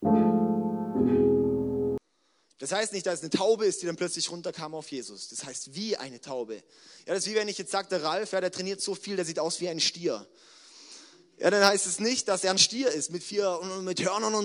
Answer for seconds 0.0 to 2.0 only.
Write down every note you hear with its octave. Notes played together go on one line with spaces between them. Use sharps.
G#2 F3 A3
E2 B2 G#3 C4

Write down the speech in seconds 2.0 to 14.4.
Das heißt nicht, dass es eine Taube ist, die dann plötzlich runterkam auf Jesus. Das heißt wie eine Taube. Ja, das ist wie wenn ich jetzt sage, der Ralf, ja, der trainiert so viel, der sieht aus wie ein Stier. Ja, dann heißt es nicht, dass er ein Stier ist mit vier mit Hörnern und